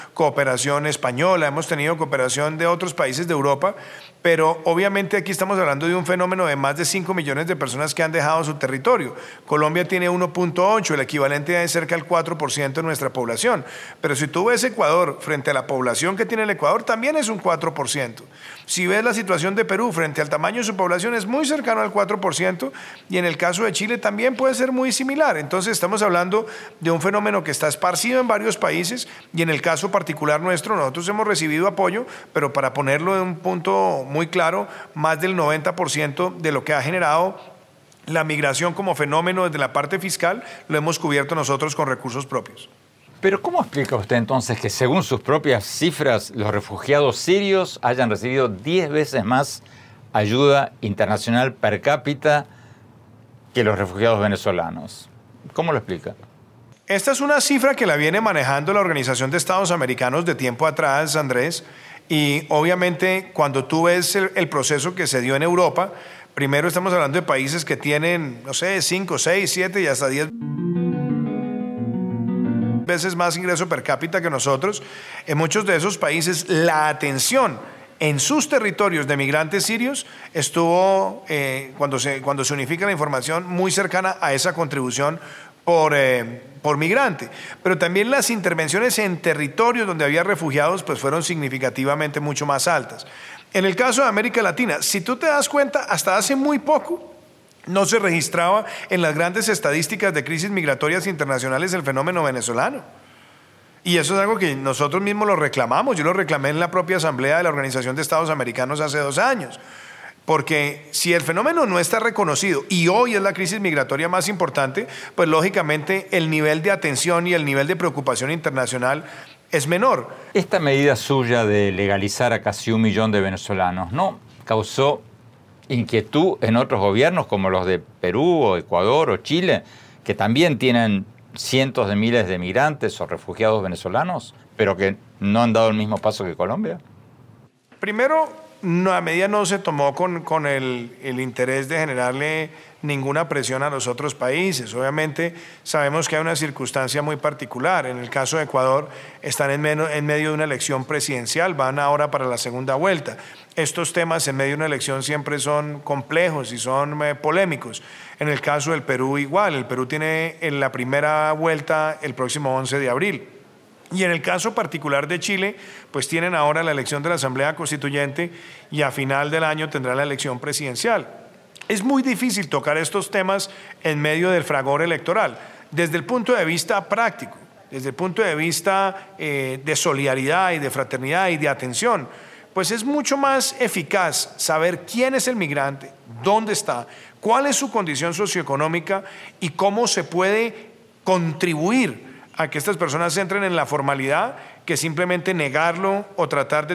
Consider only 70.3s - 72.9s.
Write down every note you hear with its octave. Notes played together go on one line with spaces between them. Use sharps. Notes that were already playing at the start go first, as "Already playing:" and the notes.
Already playing: A#3
D3
F3
F3 B3
D3 B3
D3 A#3
G#3 B3
G#3
G#3
A#2
F#3
A#2
F#3 B3
A#2 A#3 D4
A#2 B3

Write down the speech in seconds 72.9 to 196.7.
veces más ingreso per cápita que nosotros. En muchos de esos países la atención en sus territorios de migrantes sirios estuvo, eh, cuando, se, cuando se unifica la información, muy cercana a esa contribución por, eh, por migrante. Pero también las intervenciones en territorios donde había refugiados pues fueron significativamente mucho más altas. En el caso de América Latina, si tú te das cuenta, hasta hace muy poco no se registraba en las grandes estadísticas de crisis migratorias internacionales el fenómeno venezolano. Y eso es algo que nosotros mismos lo reclamamos. Yo lo reclamé en la propia Asamblea de la Organización de Estados Americanos hace dos años. Porque si el fenómeno no está reconocido y hoy es la crisis migratoria más importante, pues lógicamente el nivel de atención y el nivel de preocupación internacional es menor. Esta medida suya de legalizar a casi un millón de venezolanos, ¿no? Causó inquietud en otros gobiernos como los de Perú o Ecuador o Chile, que también tienen cientos de miles de migrantes o refugiados venezolanos, pero que no han dado el mismo paso que Colombia? Primero, la medida no se tomó con, con el, el, interés de generarle ninguna presión a los otros países. Obviamente sabemos que hay una circunstancia muy particular. En el caso de Ecuador están en, en medio de una elección presidencial, van ahora para la segunda vuelta. Estos temas en medio de una elección siempre son complejos y son eh, polémicos. En el caso del Perú igual, el Perú tiene en la primera vuelta el próximo 11 de abril. Y en el caso particular de Chile, pues tienen ahora la elección de la Asamblea Constituyente y a final del año tendrá la elección presidencial. Es muy difícil tocar estos temas en medio del fragor electoral, desde el punto de vista práctico, desde el punto de vista eh, de solidaridad y de fraternidad y de atención. Pues es mucho más eficaz saber quién es el migrante, dónde está, cuál es su condición socioeconómica y cómo se puede contribuir a que estas personas entren en la formalidad que simplemente negarlo o tratar de